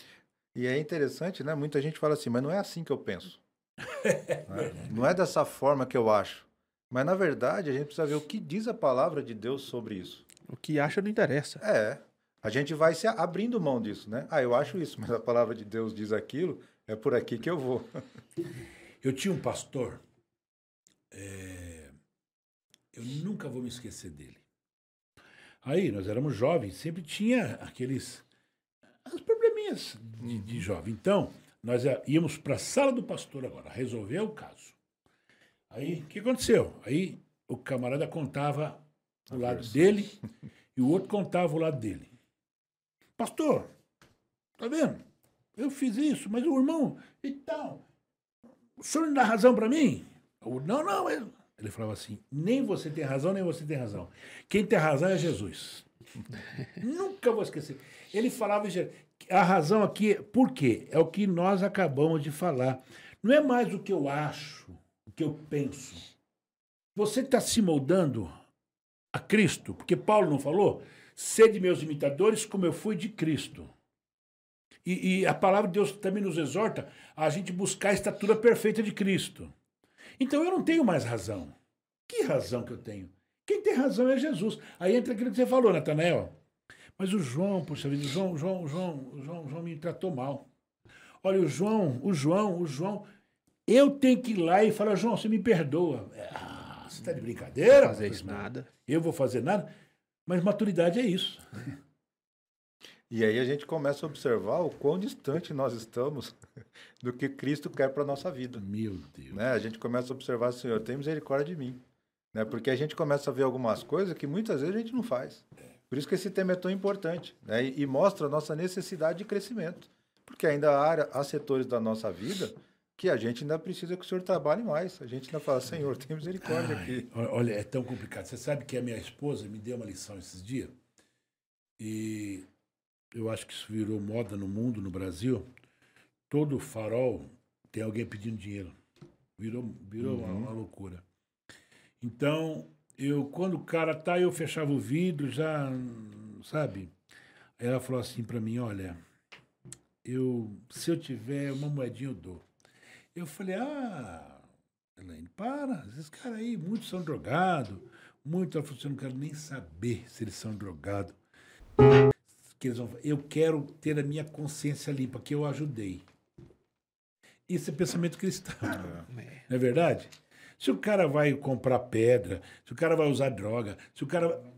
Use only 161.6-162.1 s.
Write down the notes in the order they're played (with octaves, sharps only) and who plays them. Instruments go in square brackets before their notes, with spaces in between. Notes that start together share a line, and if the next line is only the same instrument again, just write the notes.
[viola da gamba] C3 [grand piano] G#4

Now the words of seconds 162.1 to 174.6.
Que eles vão, eu quero ter a minha consciência limpa, que eu ajudei. Isso é pensamento cristão. É. Não é verdade? Se o cara vai comprar pedra, se o cara vai usar droga, se o cara.